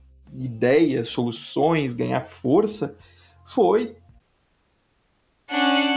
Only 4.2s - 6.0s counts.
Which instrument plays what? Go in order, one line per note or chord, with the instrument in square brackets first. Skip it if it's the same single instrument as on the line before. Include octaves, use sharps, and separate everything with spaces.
[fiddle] C#4 D4 [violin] F#5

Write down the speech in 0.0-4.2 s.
ideias, soluções, ganhar força, foi,